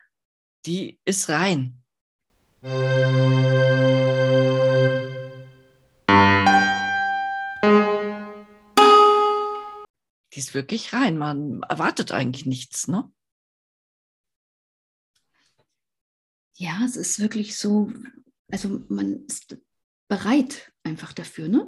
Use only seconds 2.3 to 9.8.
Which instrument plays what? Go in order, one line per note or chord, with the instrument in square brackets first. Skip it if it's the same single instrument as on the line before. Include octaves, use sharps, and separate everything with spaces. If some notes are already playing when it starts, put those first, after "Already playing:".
[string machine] C3 C5 G6
[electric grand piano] G2
G5
G#3
[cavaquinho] G#4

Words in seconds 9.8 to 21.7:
Die ist wirklich rein. Man erwartet eigentlich nichts, ne? Ja, es ist wirklich so, also man ist bereit einfach dafür, ne?